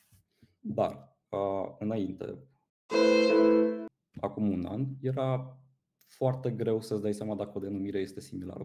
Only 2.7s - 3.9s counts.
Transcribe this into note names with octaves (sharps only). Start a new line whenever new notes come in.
A3 E4 B4 C5
A3 E4 B4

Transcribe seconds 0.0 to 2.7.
Dar înainte,